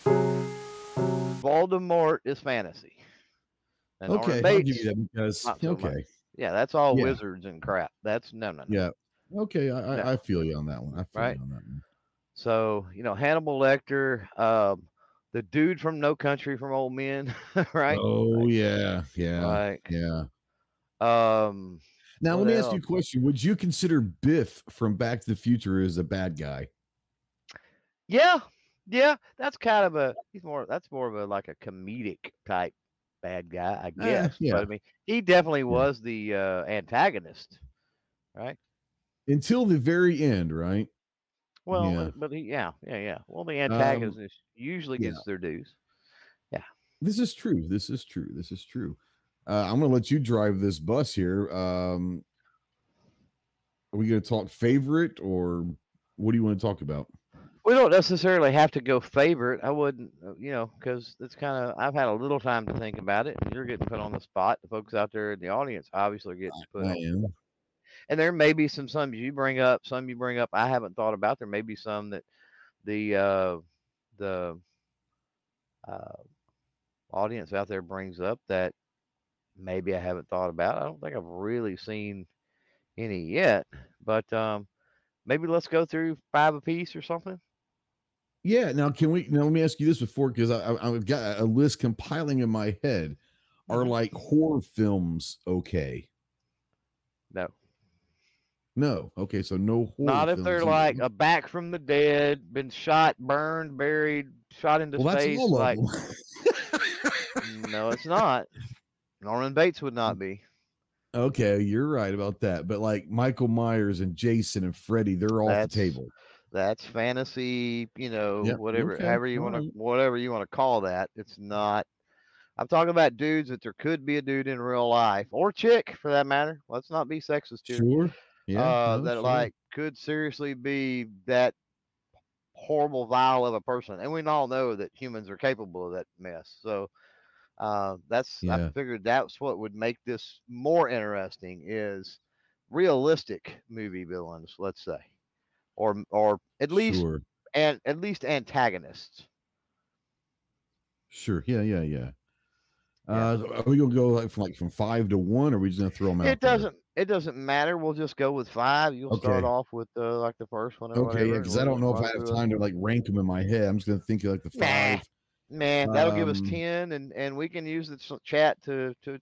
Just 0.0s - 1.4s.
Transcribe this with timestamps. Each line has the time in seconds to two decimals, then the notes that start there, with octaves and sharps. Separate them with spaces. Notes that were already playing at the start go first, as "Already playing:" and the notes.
0.06 C3 F#3 G#4
0.96 C3 F#3